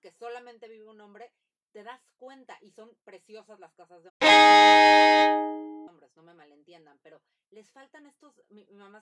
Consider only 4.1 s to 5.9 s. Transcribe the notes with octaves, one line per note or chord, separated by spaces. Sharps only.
D#4 G#4